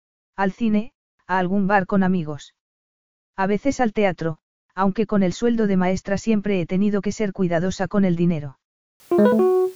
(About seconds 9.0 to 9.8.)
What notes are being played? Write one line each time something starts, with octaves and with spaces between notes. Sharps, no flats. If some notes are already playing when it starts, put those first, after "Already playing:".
F4
G#3
B4
A3
F#4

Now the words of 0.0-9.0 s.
Al cine, a algún bar con amigos. A veces al teatro, aunque con el sueldo de maestra siempre he tenido que ser cuidadosa con el dinero.